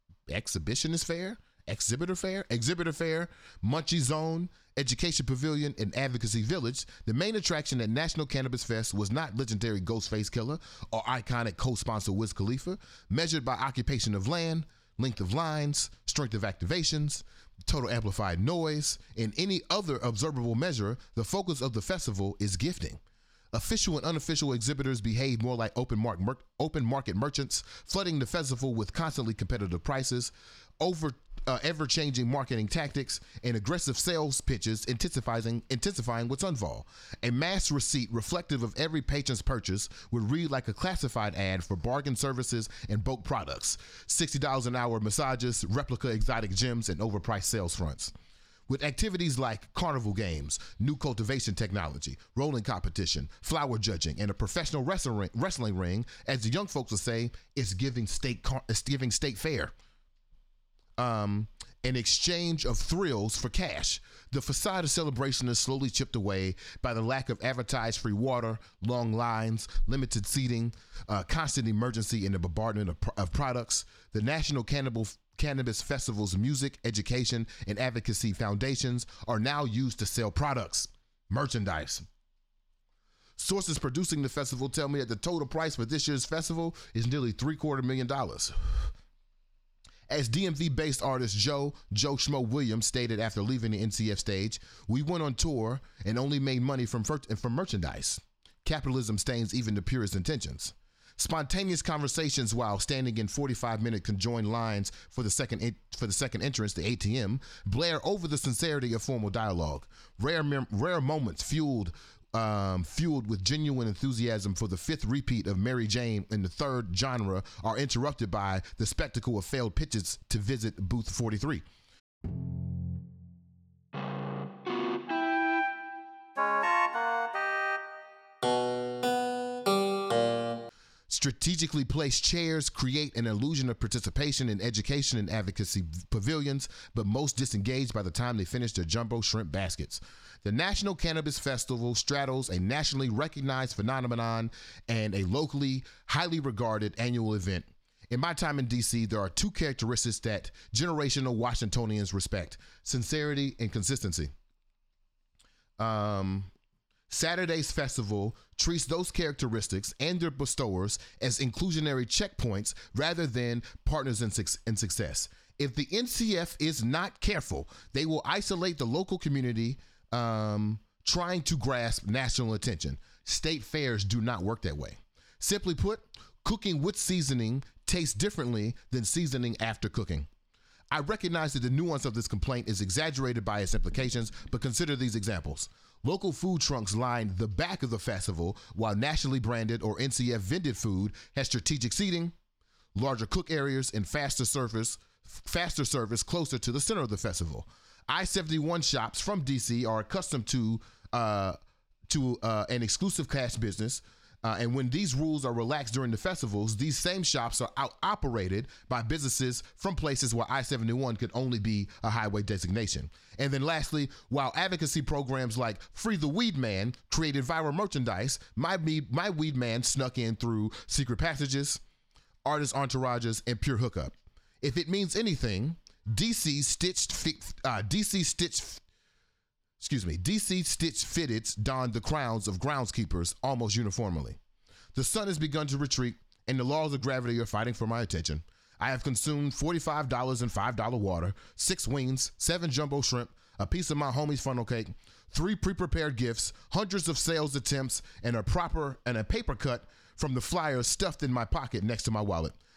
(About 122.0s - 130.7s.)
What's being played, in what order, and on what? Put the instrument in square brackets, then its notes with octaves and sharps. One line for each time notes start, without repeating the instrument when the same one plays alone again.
[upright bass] F2 C3
[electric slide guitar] C#3 G3
B3 F4 F#4
[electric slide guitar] E4 [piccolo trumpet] G5
[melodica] G#3 C#4 C#5
F4 A5 A#5 C#6
A#3 F#5
G4 D#5
[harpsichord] B2
B3
G3
A#2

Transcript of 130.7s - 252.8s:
strategically placed chairs create an illusion of participation in education and advocacy pavilions, but most disengaged by the time they finish their jumbo shrimp baskets. The National Cannabis Festival straddles a nationally recognized phenomenon and a locally highly regarded annual event. In my time in DC, there are two characteristics that generational Washingtonians respect sincerity and consistency. Um, Saturday's festival treats those characteristics and their bestowers as inclusionary checkpoints rather than partners in, su- in success. If the NCF is not careful, they will isolate the local community um, trying to grasp national attention. State fairs do not work that way. Simply put, cooking with seasoning tastes differently than seasoning after cooking. I recognize that the nuance of this complaint is exaggerated by its implications, but consider these examples. Local food trunks line the back of the festival, while nationally branded or NCF vended food has strategic seating, larger cook areas, and faster service, faster service closer to the center of the festival. I-71 shops from DC are accustomed to uh, to uh, an exclusive cash business. Uh, and when these rules are relaxed during the festivals, these same shops are out operated by businesses from places where I 71 could only be a highway designation. And then lastly, while advocacy programs like Free the Weed Man created viral merchandise, my, my Weed Man snuck in through secret passages, artist entourages, and pure hookup. If it means anything, DC stitched uh, DC stitched excuse me, DC Stitch Fitteds donned the crowns of groundskeepers almost uniformly. The sun has begun to retreat, and the laws of gravity are fighting for my attention. I have consumed $45 and $5 water, six wings, seven jumbo shrimp, a piece of my homie's funnel cake, three pre-prepared gifts, hundreds of sales attempts, and a proper and a paper cut from the flyer stuffed in my pocket next to my wallet.